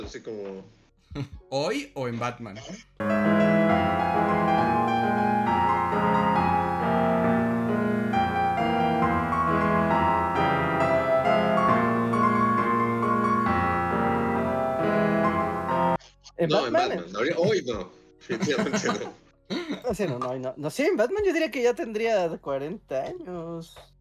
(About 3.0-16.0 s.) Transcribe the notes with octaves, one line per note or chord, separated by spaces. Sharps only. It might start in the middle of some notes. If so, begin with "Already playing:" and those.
Already playing: G#2 C#5
E5
E3 G#3
E5
F2 F5
G#5
E3 G#3
C6
G5
A#2 G#5
G5
G#3
G#5
F2 A#5
C6
C#3 F3 G#3 A#5
A#5
F2 G#5
C3 F3 A#3
A#2
G#3
F2 G5
G5
E3 A#3 F5
G5
E2 C6
C#6
E3 G#3
C6
F2 A#5
C#3 E3 G3 G5
C3 E5
F3 G#3 F5
C#6
A#2 C6
G#3 C#6
C6
C#6
A#2 C6
C6
G#3 C#6
C#6
F2
C#3 G3 A#3
C3
E3 G#3
F2 C6
C3 F3 A#5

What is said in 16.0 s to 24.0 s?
en no, Batman, en Batman. Hoy no. Definitivamente no. No sé, no, no, no, no sé, Batman yo diría que ya tendría 40 años.